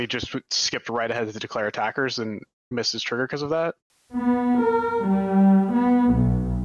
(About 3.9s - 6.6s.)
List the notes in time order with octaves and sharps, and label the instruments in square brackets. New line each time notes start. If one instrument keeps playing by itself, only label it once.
[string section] B3
A#4
G3
B3
B1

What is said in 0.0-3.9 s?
he just skipped right ahead to declare attackers and missed his trigger because of that.